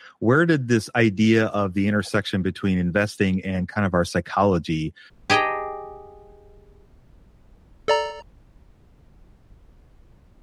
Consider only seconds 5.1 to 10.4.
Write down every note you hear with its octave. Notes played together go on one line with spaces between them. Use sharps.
G4 G#4 D#5 G5 A#5
A4 D5 A#5